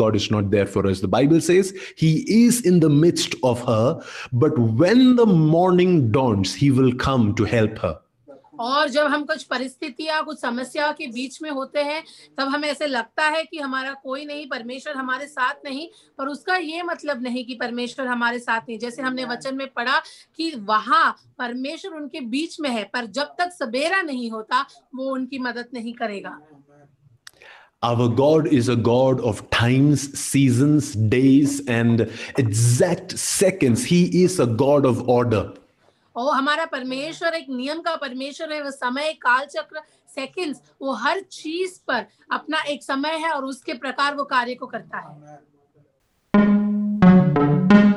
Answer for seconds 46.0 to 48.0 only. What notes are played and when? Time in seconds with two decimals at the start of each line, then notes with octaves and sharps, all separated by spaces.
46.34 G#3
47.02 F#3
47.20 D3
47.36 D3
47.53 F#3
47.70 G#3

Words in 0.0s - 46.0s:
God is not there for us. The Bible says He is in the midst of her, but when the morning dawns, He will come to help her. और जब हम कुछ परिस्थितियाँ कुछ समस्या के बीच में होते हैं तब हमें ऐसे लगता है कि हमारा कोई नहीं परमेश्वर हमारे साथ नहीं पर उसका ये मतलब नहीं कि परमेश्वर हमारे साथ नहीं जैसे हमने वचन में पढ़ा कि वहाँ परमेश्वर उनके बीच में है पर जब तक सवेरा नहीं होता वो उनकी मदद नहीं करेगा Our God is a God of times, seasons, days, and exact seconds. He is a God of order. और हमारा परमेश्वर एक नियम का परमेश्वर है वो समय काल चक्र सेकंड्स वो हर चीज़ पर अपना एक समय है और उसके प्रकार वो कार्य को करता है